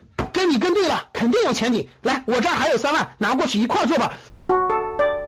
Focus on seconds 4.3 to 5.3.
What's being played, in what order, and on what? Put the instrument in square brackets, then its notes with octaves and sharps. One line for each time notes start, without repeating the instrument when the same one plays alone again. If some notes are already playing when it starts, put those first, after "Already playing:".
[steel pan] F#4
A4
D5